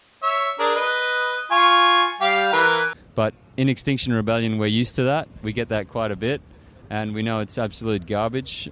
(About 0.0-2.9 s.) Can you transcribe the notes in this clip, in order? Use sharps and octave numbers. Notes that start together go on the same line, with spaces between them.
C#5 E5
D4 G#4 A#4
B4 D#5
F4 G#5 C#6
G3 G4 F5
E3 A#4 B4